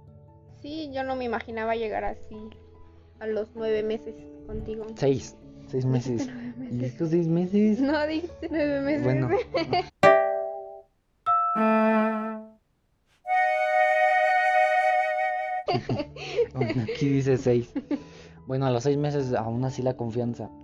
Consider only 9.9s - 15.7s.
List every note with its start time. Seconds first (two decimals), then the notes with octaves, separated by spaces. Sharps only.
10.03 G4 D5 E5
11.26 F5 E6
11.57 A3
13.26 D#5 F#5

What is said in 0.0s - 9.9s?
Sí, yo no me imaginaba llegar así a los nueve meses contigo. Seis. Seis meses. ¿Dijo seis meses? No, dijiste nueve meses.